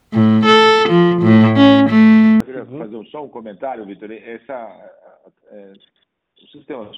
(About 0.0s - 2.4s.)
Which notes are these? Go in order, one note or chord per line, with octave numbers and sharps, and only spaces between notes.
A2
A4
F3
A2
C#4
A3